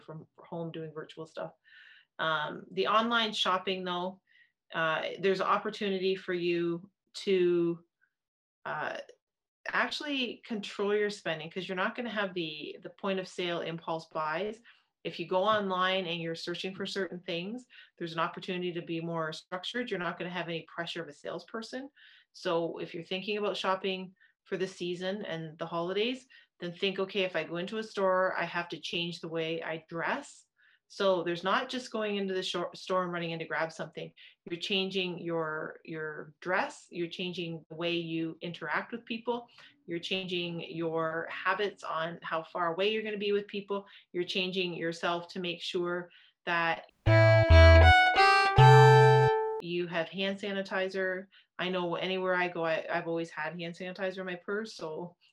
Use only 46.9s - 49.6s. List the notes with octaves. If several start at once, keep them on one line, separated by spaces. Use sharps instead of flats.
A2 E4
E2 E4
F#5
G4 G#4
C3 A4 G5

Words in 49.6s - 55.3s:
you have hand sanitizer. I know anywhere I go, I, have always had hand sanitizer in my purse, so